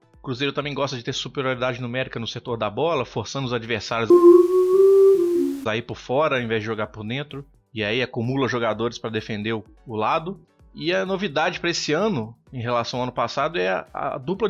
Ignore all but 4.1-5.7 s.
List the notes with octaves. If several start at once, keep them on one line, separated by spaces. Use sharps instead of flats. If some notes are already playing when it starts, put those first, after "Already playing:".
Already playing: F4
F#4
G4
F4
C#4